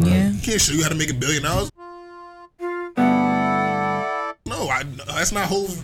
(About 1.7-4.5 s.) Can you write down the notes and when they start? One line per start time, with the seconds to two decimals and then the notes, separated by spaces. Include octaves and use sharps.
1.78 F4
2.60 F4 F5
2.97 D2 G2 B3 E4 A4 D5 F#5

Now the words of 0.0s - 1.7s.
Yeah. You can't show you how to make a billion dollars.